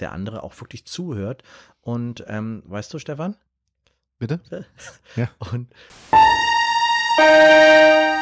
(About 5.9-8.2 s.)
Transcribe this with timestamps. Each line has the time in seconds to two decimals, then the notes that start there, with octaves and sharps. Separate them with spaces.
6.13 A5 A#5
7.18 D#4 G5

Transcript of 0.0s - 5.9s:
der andere auch wirklich zuhört. Und ähm, weißt du, Stefan? Bitte? Ja. Und,